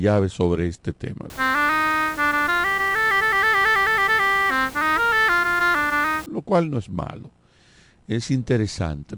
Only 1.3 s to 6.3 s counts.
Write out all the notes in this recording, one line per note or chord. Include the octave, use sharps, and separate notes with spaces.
C4
D4
D#4
D4
D4
F4
G4
G4
A4
G4
A4
G4
A4
G4
A4
G4
A4
G4
A4
G4
C4
D4
D#4
A#4
A4
F4
F4
F4
D4
D4
D#4